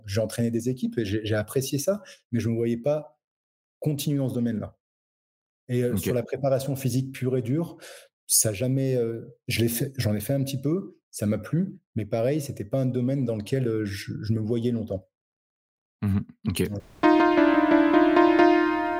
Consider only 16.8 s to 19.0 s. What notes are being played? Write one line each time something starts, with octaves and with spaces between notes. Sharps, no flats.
D#4 F4
D#4 F4
D4 E4
D#4
D4 E4
D#4 F4
D#4 F4
D#4 F4